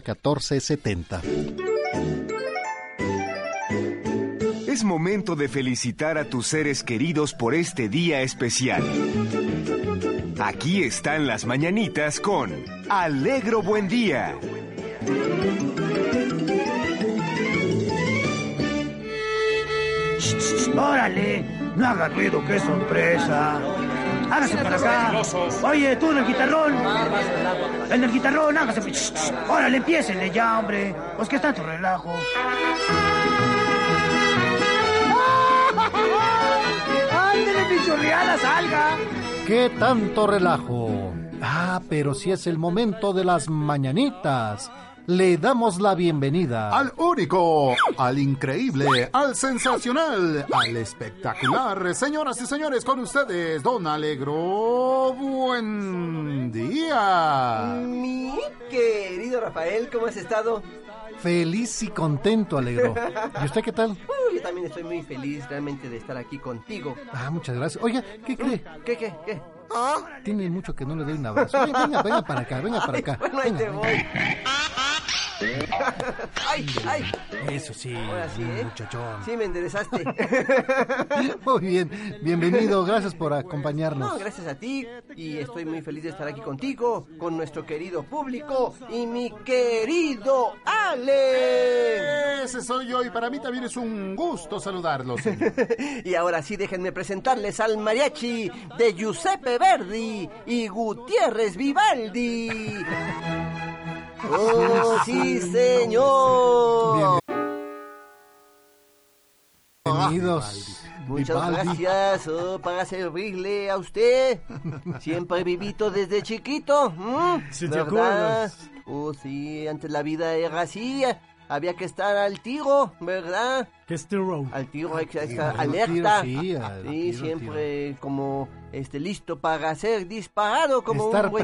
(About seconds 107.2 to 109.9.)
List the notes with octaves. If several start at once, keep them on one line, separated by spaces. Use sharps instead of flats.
D4 F#4 G#4